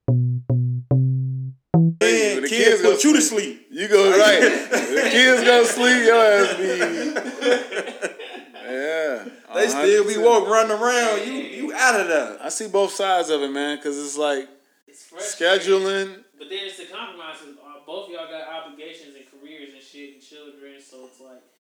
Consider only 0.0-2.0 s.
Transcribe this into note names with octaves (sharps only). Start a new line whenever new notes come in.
B2
B2
C3
E3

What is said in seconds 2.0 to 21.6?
Then when the kids, kids, go put you to sleep. You go right. The kids go to sleep. Your ass be. Yeah. They still be 100%. walking running around. You you out of there. I see both sides of it, man, because it's like It's scheduling. But then it's the compromise. 'Cause, both of y'all got obligations and careers and shit and children, so it's like,